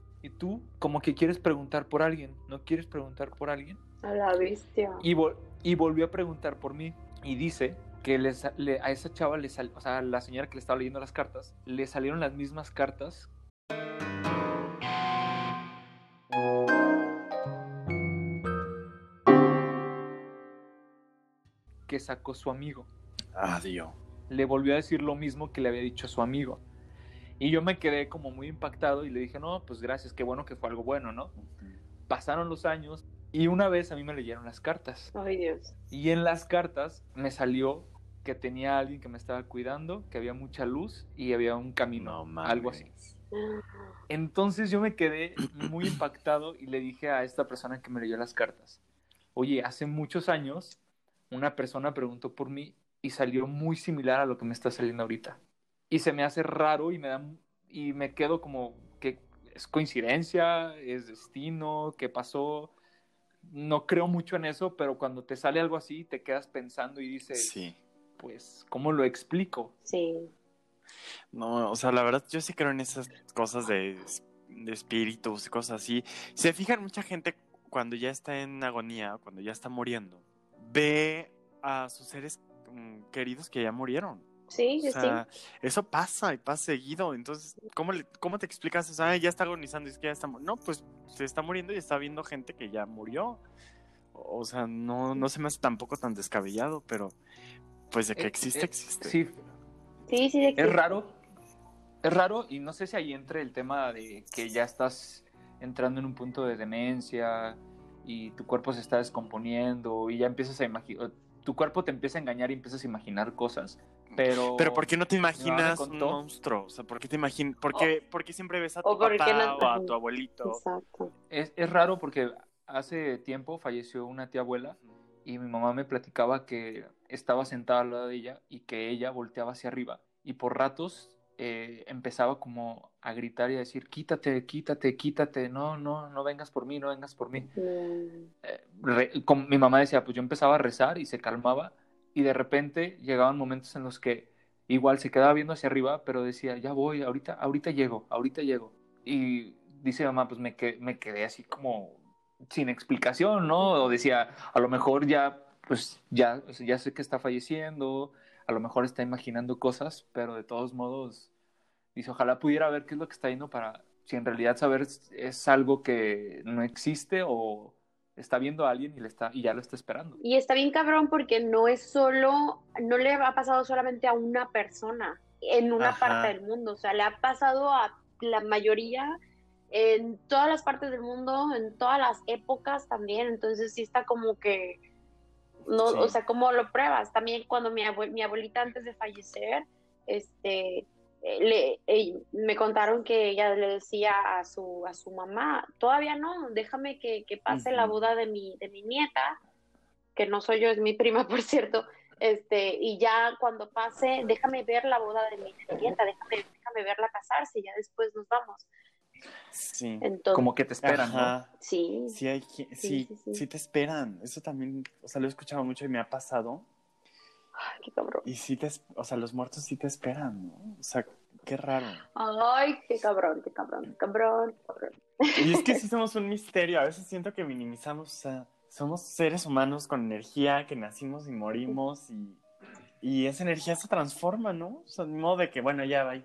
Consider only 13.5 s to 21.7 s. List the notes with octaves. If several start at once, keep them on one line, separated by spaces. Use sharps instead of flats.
D#3 A3
G2 B4
F2 B2 D#3 E3 G#4
B2 F3 F#5 C6
B2 G#5
F#2 D#4 C5 G6
C5 D5 D#5 G5
C#3
F#2 E3 F4 C#7
E2 F3 A#4 D#6 E6 G6
D3 C4 G4 C#6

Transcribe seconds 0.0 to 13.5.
¿y tú como que quieres preguntar por alguien? ¿No quieres preguntar por alguien? A la bestia. Y, vol- y volvió a preguntar por mí. Y dice que les- le- a esa chava, le sal- o sea, a la señora que le estaba leyendo las cartas, le salieron las mismas cartas